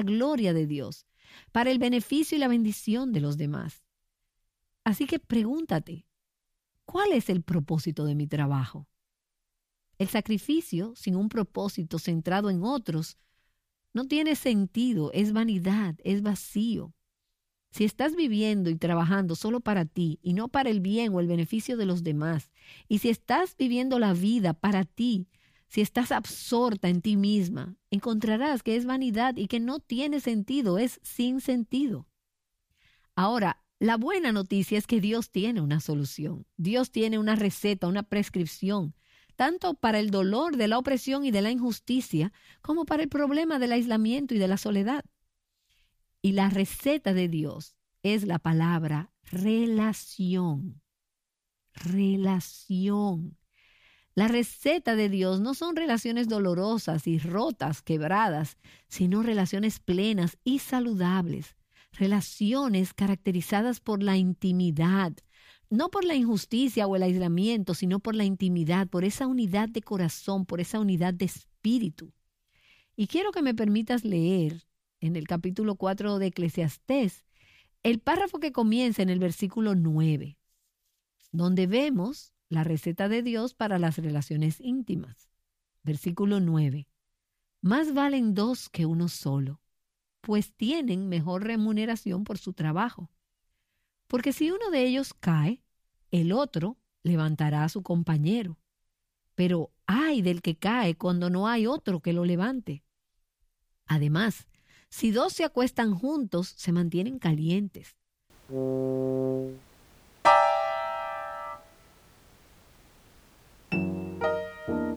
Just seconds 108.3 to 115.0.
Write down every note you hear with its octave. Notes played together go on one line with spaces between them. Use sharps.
C3
D5 E5 G5 G#5 A#5 D6
F#2 E3 F#3 E7
A#4 D#5
E2 A#3 D4